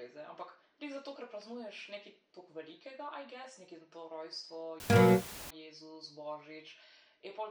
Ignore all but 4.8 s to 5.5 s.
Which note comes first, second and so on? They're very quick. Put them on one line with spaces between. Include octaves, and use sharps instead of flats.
A#3 B2 F#3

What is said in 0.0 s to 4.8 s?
veze. Ampak res zato, ker praznuješ nekaj tako velikega, I guess, nekaj to rojstvo,